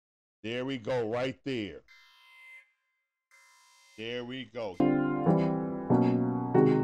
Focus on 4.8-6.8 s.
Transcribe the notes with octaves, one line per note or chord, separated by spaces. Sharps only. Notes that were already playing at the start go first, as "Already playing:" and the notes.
Already playing: D3 G3 C4 F4
E3 G3 C4
B2 F#3 A#3 C#4
C3 D#3 G#3 F#4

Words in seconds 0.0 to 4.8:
There we go, right there. There we go.